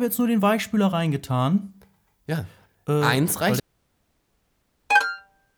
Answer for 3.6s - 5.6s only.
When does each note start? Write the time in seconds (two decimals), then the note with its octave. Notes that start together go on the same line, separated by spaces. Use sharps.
4.90 G#5
4.95 G6
5.01 F6